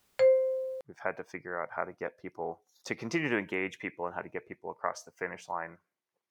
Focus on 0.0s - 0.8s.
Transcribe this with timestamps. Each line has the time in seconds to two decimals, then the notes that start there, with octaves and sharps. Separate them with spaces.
0.19 C5